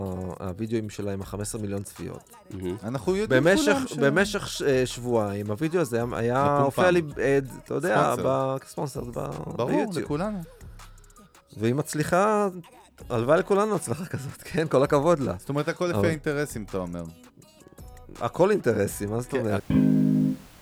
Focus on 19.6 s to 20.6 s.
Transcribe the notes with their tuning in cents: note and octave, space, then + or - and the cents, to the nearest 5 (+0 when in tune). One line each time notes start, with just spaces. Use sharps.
D#3 -5 G#3 -35 C4 -30